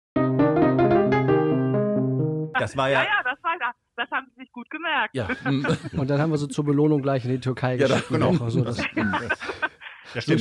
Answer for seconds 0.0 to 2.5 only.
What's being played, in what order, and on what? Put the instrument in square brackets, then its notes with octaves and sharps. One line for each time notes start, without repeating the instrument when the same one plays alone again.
[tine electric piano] C3 [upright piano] D#4
[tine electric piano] D#3 [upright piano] D4
[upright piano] F4
[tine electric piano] C3 [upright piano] D#4
[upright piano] F4
[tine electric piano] G#3
[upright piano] F4
G4
[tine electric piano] C3
[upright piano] G#4
[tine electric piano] D#3 [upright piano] G4
[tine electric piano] C3
G#3
C3
D#3